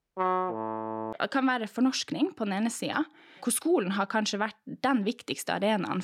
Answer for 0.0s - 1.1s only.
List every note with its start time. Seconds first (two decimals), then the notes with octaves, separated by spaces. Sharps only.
0.18 F#3
0.51 A2